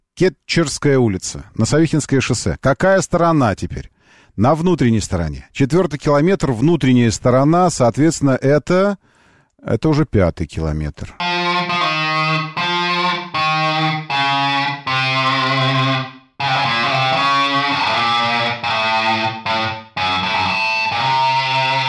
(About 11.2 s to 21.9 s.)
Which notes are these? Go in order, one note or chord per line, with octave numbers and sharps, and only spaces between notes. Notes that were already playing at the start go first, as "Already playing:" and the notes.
Already playing: F3
F3
D#3
F3
D#3
C#3
C3
C#3
C3
C#3
A#2
C#3
C3
D#3
C#3
F2
F#2
A2
A#2
A#2
A2
A2
F#2
A2
F#2
A2
A#2
C3